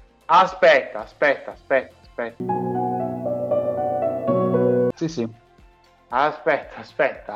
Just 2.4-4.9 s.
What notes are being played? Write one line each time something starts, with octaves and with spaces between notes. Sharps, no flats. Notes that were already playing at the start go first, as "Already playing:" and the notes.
Already playing: B2 F#3
G#5
F#5
E5
D5
D5
F#5
E5
B2 F#3 C#5
B4